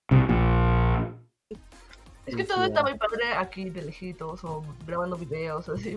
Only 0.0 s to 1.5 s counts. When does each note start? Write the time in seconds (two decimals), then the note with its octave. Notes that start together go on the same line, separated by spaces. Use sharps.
0.11 C2 C3
0.29 A#1 A#2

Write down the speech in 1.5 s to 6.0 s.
Es Sí, que todo sí, está muy padre aquí de lejitos o grabando videos así,